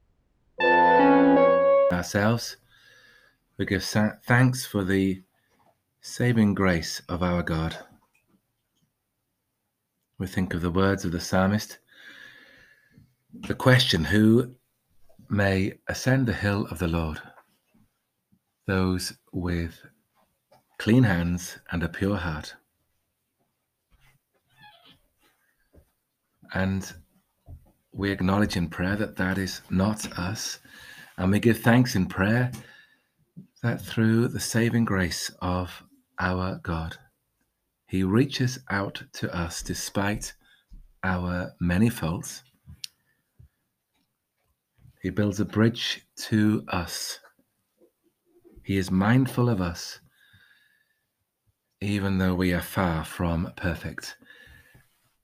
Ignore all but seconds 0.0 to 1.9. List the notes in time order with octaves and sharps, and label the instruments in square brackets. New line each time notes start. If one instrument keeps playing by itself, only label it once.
[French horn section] F2 F3 B4 [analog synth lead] A5
[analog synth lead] C#4
C#5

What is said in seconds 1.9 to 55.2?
ourselves, we give thanks for the saving grace of our God. We think of the words of the psalmist. The question, who may ascend the hill of the Lord, those with clean hands and a pure heart. And we acknowledge in prayer that that is not us. And we give thanks in prayer that through the saving grace of our God, He reaches out to us despite our many faults he builds a bridge to us. He is mindful of us, even though we are far from perfect.